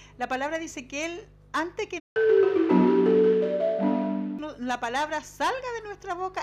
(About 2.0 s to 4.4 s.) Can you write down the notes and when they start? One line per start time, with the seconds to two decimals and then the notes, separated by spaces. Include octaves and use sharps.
2.16 A4
2.29 G4
2.43 F#4
2.56 E4
2.69 F#3 B3 D4 F#4
2.87 G4
3.06 A4
3.24 A4
3.42 D5
3.60 E5
3.79 G3 B3 D4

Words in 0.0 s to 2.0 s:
la palabra dice que Él, antes que